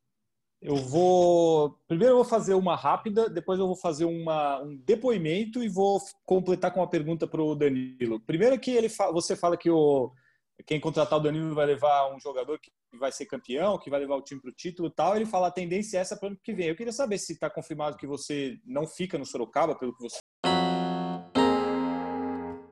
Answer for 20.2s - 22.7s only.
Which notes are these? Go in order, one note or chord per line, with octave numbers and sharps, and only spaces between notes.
F2 F#3 B5
F2 A#3 C4 G#4 A#5